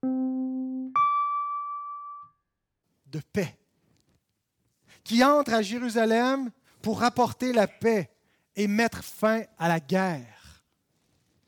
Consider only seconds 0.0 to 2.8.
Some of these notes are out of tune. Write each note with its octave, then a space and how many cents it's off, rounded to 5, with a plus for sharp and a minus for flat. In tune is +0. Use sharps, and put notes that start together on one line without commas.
C4 -15
D6 -20